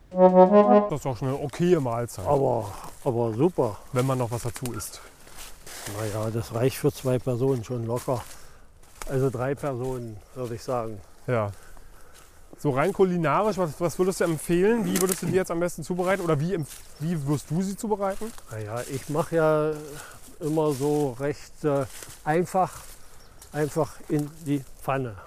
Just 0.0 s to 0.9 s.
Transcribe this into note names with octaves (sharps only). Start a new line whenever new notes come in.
F#3
F#3
G#3
G#3 B3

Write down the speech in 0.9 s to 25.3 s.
das doch schon eine okaye Mahlzeit, Aber, aber super. wenn man noch was dazu isst. Naja, das reicht für zwei Personen schon locker. Also drei Personen, würde ich sagen. Ja. So rein kulinarisch, was, was würdest du empfehlen? Wie würdest du die jetzt am besten zubereiten? Oder wie, wie wirst du sie zubereiten? Naja, ich mache ja immer so recht äh, einfach, einfach in die Pfanne.